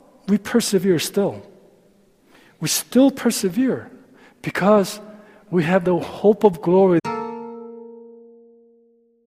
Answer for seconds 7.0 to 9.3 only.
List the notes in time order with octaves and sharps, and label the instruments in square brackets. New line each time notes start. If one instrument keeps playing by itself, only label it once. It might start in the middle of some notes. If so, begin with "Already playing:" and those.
[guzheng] A#3 A4